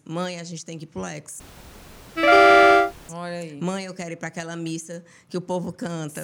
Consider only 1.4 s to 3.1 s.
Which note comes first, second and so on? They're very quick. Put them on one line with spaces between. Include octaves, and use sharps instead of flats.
E4 D5 F5 G4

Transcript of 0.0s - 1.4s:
mãe, a gente tem que ir pro Lex.